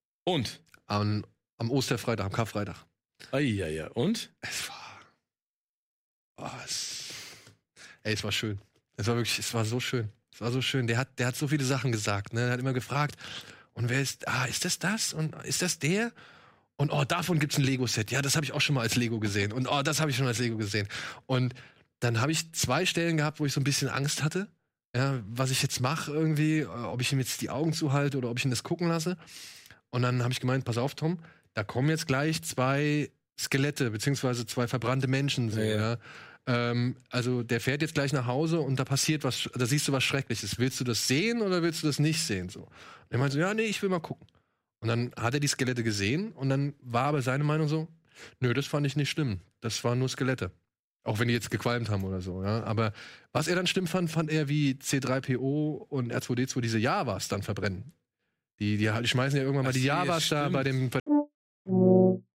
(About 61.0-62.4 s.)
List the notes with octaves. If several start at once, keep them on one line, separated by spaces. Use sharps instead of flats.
D4
A#2 F#3